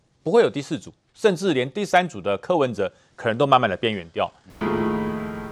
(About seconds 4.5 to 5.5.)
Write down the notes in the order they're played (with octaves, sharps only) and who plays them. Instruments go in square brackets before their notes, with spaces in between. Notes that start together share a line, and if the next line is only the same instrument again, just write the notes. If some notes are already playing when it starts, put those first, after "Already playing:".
[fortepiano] D#2 A2 F3 A3 E4 G#4